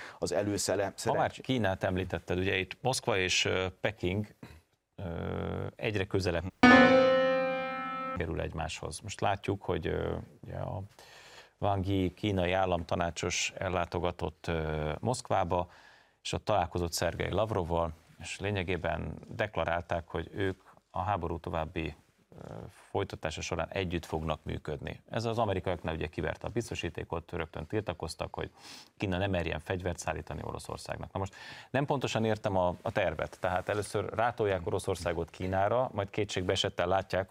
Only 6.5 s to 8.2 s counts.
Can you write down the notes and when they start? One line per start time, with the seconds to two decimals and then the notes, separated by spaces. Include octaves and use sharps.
6.63 B3
6.71 C4